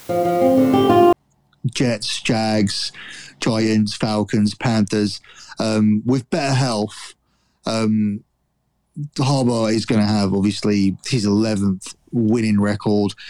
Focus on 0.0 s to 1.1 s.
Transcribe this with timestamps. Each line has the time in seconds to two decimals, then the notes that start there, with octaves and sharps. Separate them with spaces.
0.09 F3
0.25 F3
0.41 C4
0.57 D3
0.73 G4
0.89 F4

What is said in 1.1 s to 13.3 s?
Jets, Jags, Giants, Falcons, Panthers. Um, with better health, um, Harbaugh is going to have obviously his 11th winning record